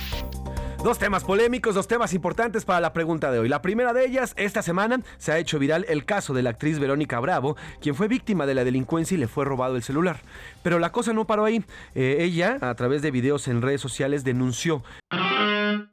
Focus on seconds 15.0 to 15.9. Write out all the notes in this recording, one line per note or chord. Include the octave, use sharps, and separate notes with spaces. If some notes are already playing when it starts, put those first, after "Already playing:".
F3
F#3
G4
C4
G#3